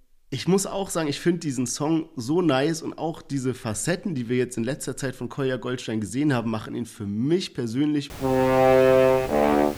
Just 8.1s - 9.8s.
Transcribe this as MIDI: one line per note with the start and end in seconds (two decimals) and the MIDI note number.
8.21 9.22 48
9.28 9.65 38